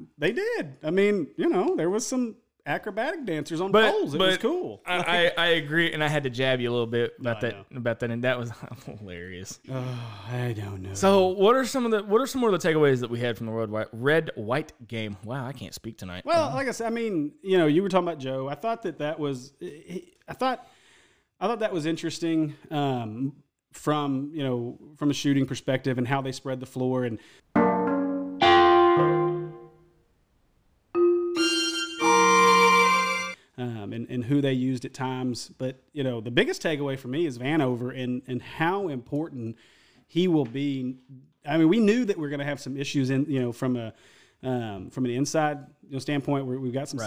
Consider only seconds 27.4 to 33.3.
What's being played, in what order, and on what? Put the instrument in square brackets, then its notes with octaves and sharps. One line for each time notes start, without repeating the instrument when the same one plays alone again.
[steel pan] F#3 A#3 D4
C#4
[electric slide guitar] F4 G5
[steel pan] D#3 C5
[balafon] F4
[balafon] E4 [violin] F6 G6
[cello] F#3 A#4 [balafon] E4 G#5 A#5 [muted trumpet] C6 [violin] D6 F6
[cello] C5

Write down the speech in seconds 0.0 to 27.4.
They did. I mean, you know, there was some acrobatic dancers on But, poles. It was cool. I, I, I agree, and I had to jab you a little bit about I that about that, and that was hilarious. I don't know. So, what are some of the what are some more of the takeaways that we had from the red white, red white game? Wow, I can't speak tonight. Well, like I said, I mean, you know, you were talking about Joe. I thought that that was, I thought, I thought that was interesting um, from you know from a shooting perspective and how they spread the floor and